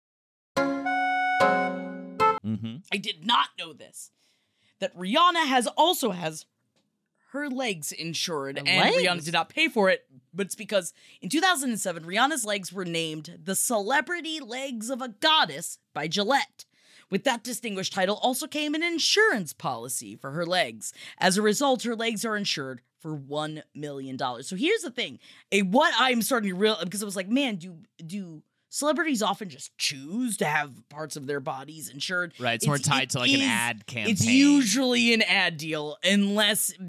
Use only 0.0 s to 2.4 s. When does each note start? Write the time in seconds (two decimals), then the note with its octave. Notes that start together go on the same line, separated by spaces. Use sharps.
0.57 C#4 F4
0.86 F#5
1.40 F#3 G#3 C4
2.20 A4 C5